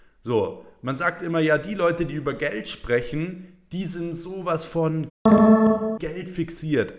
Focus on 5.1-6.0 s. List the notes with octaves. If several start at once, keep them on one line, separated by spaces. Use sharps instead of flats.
A3
G#3
A3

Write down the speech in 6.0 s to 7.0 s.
Geld fixiert.